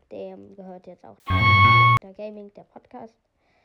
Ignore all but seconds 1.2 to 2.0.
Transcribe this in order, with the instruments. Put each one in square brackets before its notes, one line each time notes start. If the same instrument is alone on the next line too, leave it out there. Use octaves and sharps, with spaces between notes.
[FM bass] F#2 [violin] C#6
[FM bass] A#2
G2
A#2